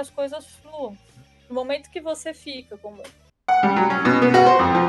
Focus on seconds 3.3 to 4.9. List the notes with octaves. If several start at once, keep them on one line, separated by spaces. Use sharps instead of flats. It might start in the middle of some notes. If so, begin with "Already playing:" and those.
F#5
G3
F#3
C#4
B2
B3
F#4
C5
F2
F3